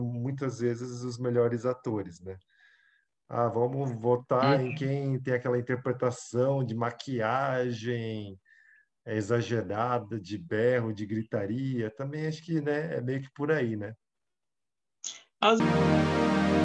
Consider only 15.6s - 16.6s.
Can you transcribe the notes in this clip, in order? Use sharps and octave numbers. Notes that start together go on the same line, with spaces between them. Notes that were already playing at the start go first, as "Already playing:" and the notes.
Already playing: F2 D#3 G3 A#3 D#4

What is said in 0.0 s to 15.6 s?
muitas vezes os melhores atores, né? Ah, vamos votar em uhum. quem tem aquela interpretação de maquiagem exagerada, de berro, de gritaria. Também acho que, né, é meio que por aí, né? Às